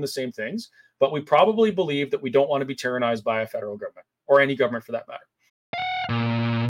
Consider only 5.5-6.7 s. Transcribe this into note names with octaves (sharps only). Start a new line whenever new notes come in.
F5 F#5
A#2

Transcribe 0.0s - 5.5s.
the same things but we probably believe that we don't want to be tyrannized by a federal government or any government for that matter